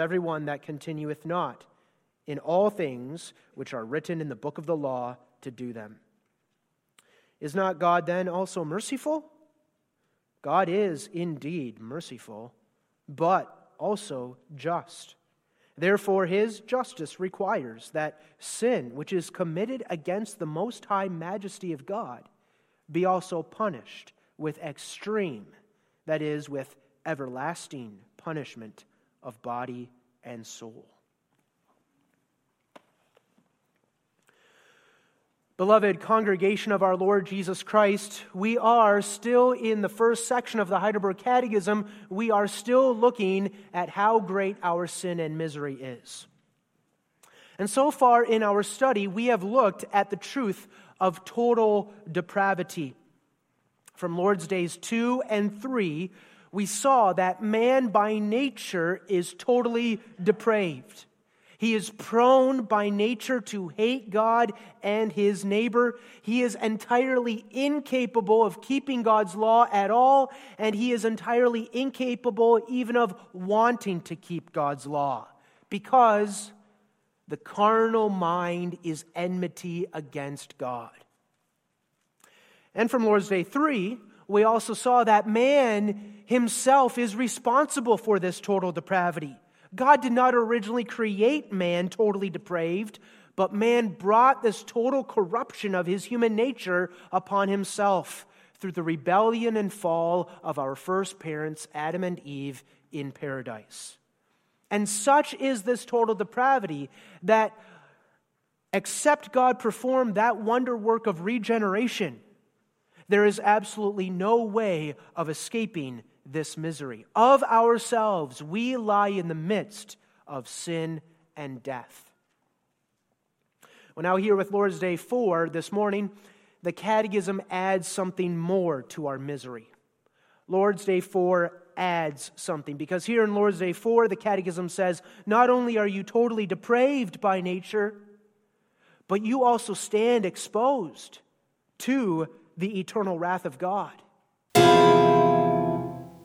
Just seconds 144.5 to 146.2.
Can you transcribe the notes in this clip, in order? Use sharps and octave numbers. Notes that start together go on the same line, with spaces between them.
E2 C3 F3 E4 G#4 F5